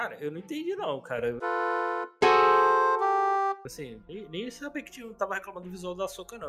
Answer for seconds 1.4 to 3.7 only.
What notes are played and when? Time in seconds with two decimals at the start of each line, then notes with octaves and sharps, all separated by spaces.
1.41 F4 A4 B4
2.22 F#4 G#4 A4 C5
3.00 G4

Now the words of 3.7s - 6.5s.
Assim, nem, nem sabia que tinha, tava reclamando do visual da Soca, não.